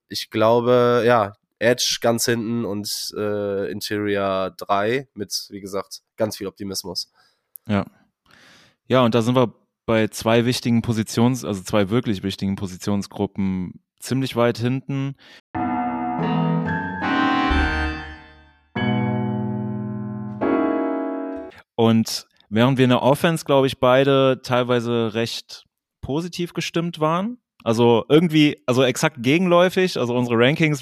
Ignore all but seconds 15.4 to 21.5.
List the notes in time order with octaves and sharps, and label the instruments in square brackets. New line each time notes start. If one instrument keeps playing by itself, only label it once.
[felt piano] C2 B3
[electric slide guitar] E3 A#5 [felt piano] G#3 A3 B3
[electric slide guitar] F#2 [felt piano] A5 G6 G#6
[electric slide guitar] A#3 C#4 D#4 [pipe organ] C4 F#4 G4 [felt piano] G#5
[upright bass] D2 [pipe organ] D#3 A5 G6 [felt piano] F#5
[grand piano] G#2 B2 G#6 C#7 F#7
A#3 C#4 D#4 E4 F#4 G#4